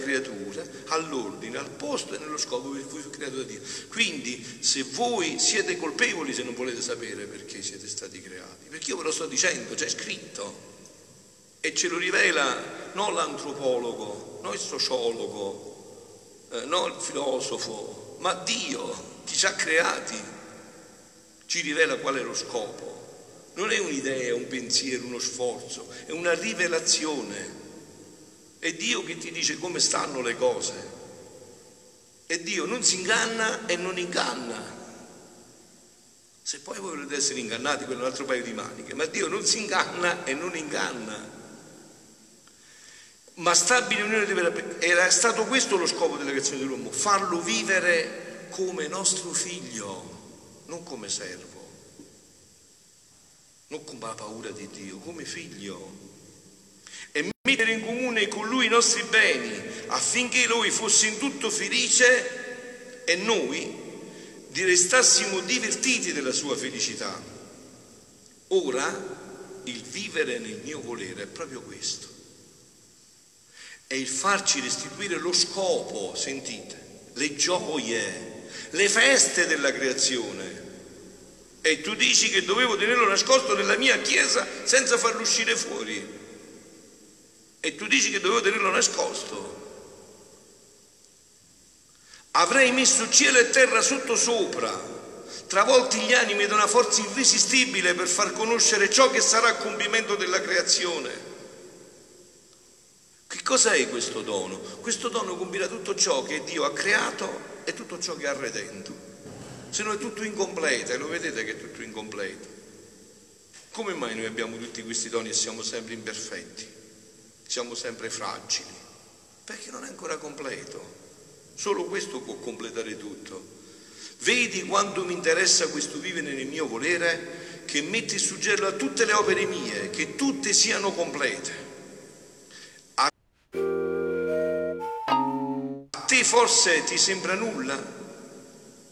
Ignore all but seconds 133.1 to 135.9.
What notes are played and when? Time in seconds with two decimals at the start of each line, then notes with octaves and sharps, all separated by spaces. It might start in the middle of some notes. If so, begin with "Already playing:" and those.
133.54 F2 G4 A#4
134.28 D#5
134.80 A5
135.08 C#3 C4 D#4 G#4 A#5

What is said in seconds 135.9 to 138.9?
te forse ti sembra nulla?